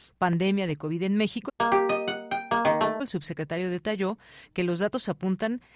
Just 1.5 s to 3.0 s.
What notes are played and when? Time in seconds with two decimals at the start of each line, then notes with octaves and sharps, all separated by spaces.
1.60 A#3
1.72 G4
1.89 D#5
2.08 F#5
2.31 G5
2.51 A#3
2.65 D#3
2.81 A3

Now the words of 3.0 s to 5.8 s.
El subsecretario detalló que los datos apuntan